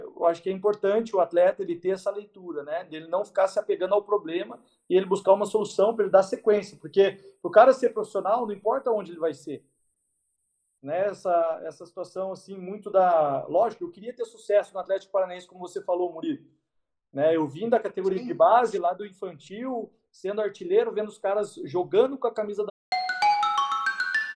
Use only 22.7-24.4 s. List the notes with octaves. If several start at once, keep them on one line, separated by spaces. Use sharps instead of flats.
F#5
F#6
G#5
E6
C#6
E6
G6
F#6
A6